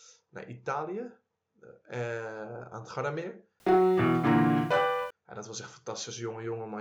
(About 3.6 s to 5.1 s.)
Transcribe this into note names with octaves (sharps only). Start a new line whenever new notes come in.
F#3 F#4
B2 E3
A#2 D3 E3 A#3 A#5
B4 D5 G5 F#6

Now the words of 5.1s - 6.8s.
Ja, dat was echt fantastisch, jonge jongen man.